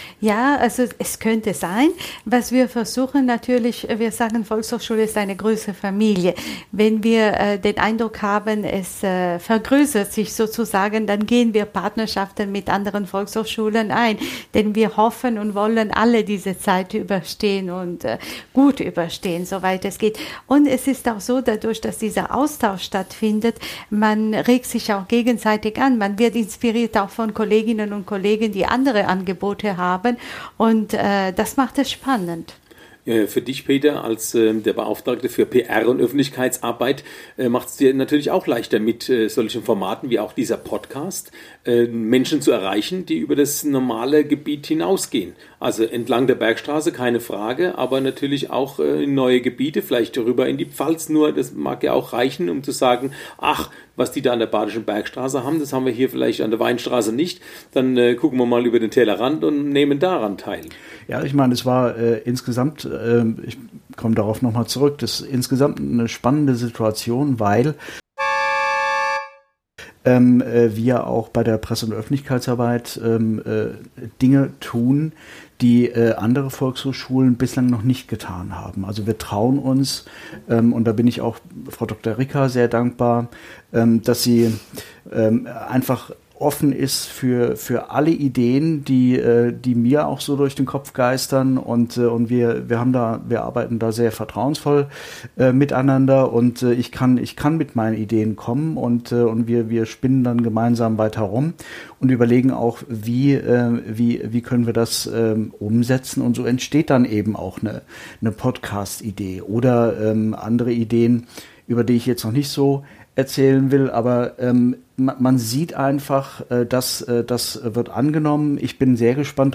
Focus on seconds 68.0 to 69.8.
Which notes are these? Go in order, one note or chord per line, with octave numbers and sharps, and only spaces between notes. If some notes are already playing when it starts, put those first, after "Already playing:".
C#5 A5 D6